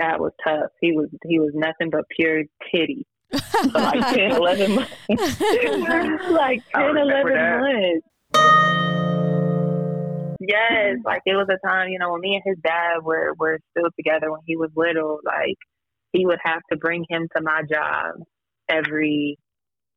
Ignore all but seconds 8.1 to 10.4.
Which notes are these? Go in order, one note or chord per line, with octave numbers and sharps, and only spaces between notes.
D3 F3 D#5